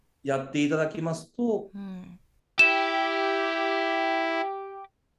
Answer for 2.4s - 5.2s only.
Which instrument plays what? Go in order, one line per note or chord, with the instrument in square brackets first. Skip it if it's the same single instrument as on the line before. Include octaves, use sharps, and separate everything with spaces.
[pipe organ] E4 [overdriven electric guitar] G4 [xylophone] E7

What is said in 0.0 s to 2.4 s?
やっていただきますと、うん。